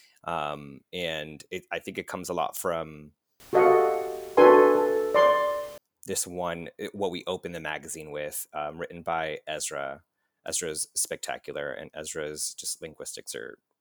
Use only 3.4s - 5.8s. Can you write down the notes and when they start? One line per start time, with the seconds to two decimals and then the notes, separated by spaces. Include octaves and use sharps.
3.53 F#4 G4 A4 D#5 F5 F#5
4.37 D4 F#4 A4 B4 G#5 C6
4.75 A4
5.15 D5 C6